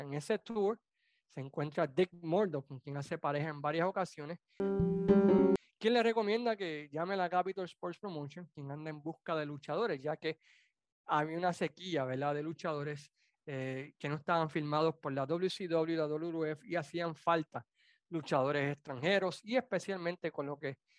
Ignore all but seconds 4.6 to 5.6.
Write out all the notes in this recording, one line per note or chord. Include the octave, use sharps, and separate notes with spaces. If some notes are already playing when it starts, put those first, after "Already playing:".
Already playing: G3 C#4
F3
G3 G#3
F#3
C#4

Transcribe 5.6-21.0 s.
quien le recomienda que llame a la Capital Sports Promotion, quien anda en busca de luchadores, ya que había una sequía ¿verdad? de luchadores eh, que no estaban filmados por la WCW y la WWF y hacían falta luchadores extranjeros y especialmente con lo que